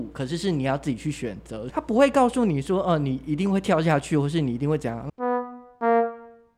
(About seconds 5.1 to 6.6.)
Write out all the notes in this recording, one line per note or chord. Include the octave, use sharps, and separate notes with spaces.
B3
A#3